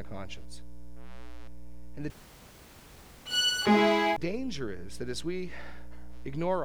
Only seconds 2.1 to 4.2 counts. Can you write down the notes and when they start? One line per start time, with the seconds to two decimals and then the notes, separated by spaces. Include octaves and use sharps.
3.30 F#6
3.67 G#3 E4 G#4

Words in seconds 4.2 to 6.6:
danger is that as we ignore